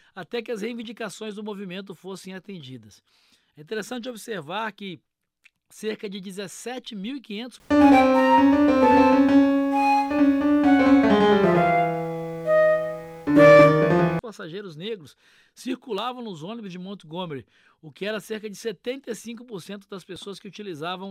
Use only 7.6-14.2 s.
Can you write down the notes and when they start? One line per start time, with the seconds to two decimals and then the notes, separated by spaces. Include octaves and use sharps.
7.70 D4
7.81 C#4 G#5
7.91 C4 G5
8.15 A#5
8.38 C#4
8.53 D4
8.68 C4
8.82 B3 A5
8.91 C#4
8.97 C4
9.12 C#4
9.29 C#4
9.73 G#5
10.10 D4
10.19 C#4
10.41 D4
10.64 C#4 F#5
10.79 C4
10.86 C#4
11.03 A3
11.10 G#3
11.20 G#3
11.32 G3
11.43 F3 E5
11.55 E3 F5
12.46 D#5
13.27 D3
13.36 D#3 D5
13.59 D#3
13.82 E3
13.90 F3
13.99 E3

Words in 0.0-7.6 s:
até que as reivindicações do movimento fossem atendidas. É interessante observar que Cerca de 17.500